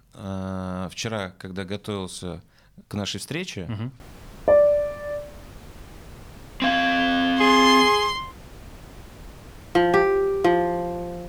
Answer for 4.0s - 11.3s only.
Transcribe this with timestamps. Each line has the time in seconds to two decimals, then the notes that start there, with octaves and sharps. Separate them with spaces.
4.48 D5
6.62 C4 F5
7.40 G#4 C6
9.75 F3
9.94 G4
10.44 F3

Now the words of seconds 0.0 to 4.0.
э, вчера, когда готовился к нашей встрече, Мгм.